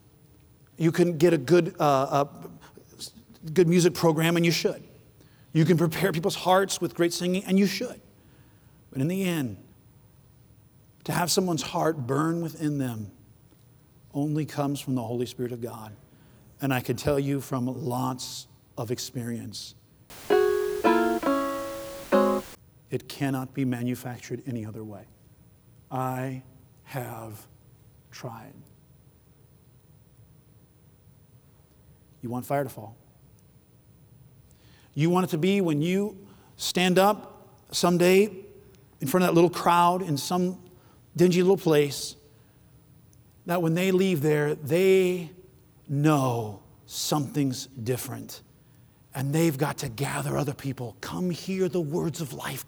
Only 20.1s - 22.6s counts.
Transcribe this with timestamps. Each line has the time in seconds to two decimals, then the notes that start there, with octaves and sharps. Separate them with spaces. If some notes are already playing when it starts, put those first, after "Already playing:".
20.30 F#4 G#4
20.84 A#3 E4 F4 A4
21.23 C#4 E4
22.12 G#3 C4 F#4 C#5